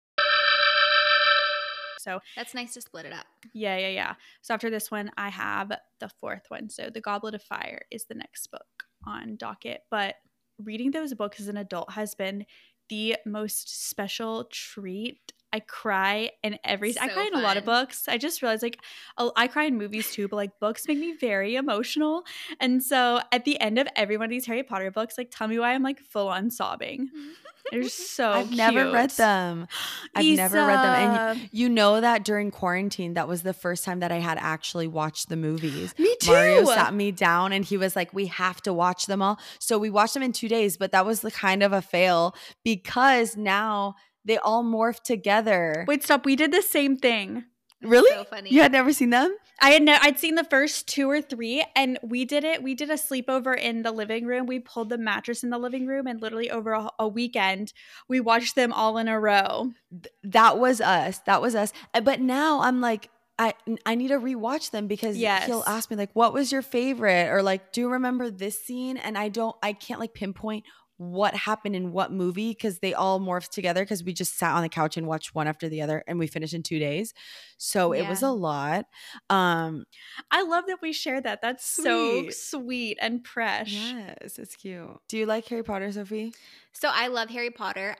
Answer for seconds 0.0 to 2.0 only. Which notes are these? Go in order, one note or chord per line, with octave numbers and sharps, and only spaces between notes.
D5 E6 G6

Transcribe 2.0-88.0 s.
So That's nice to split it up. yeah, yeah, yeah. So after this one, I have the fourth one. So The Goblet of Fire is the next book on docket. But reading those books as an adult has been the most special treat. I cry in every. I So cry in a lot of books. I just realized like oh, I cry in movies too, but like books make me very emotional. And so at the end of every one of these Harry Potter books, like tell me why I'm like full on sobbing. They're so. I've never read them. I've never read them. And You know that during quarantine, that was the first time that I had actually watched the movies. Me too. Mario sat me down and he was like, We have to watch them all. So we watched them in two days, but that was the kind of a fail because now they all morph together. Wait, stop. We did the same thing. really? So funny. You had never seen them? I had no, I'd seen the first two or three, and we did it. We did a sleepover in the living room. We pulled the mattress in the living room, and literally over a, a weekend, we watched them all in a row. That was us. That was us. Uh, But now I'm like, I I need to rewatch them because Yes. he'll ask me like, "What was your favorite?" or like, "Do you remember this scene?" And I don't, I can't like pinpoint what happened in what movie because they all morphed together because we just sat on the couch and watched one after the other and we finished in two days. So it was a lot. Um, I love that we shared that. That's so Sweet. sweet and fresh. yes, it's cute. Do you like Harry Potter, Sophie? So I love Harry Potter.